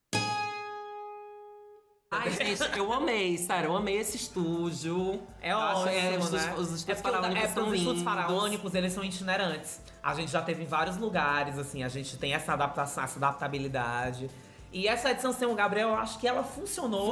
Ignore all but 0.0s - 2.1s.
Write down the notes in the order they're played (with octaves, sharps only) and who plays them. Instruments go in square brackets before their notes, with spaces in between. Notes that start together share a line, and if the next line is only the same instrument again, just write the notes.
[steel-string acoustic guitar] G#4 G#5